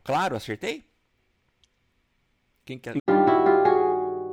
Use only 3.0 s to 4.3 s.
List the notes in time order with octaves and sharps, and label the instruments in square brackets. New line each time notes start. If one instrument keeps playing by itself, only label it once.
[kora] G2 D#3 G3 F4 G4
E4 F#4
F4 G4
F#4 G#4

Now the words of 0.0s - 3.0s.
Claro, acertei? Quem quer...